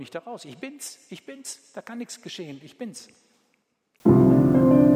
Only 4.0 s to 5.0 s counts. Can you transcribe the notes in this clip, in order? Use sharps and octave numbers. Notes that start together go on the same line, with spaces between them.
C2 C3 D#3 F3 G3 F4
D3 D4
C4 C5
D4 D5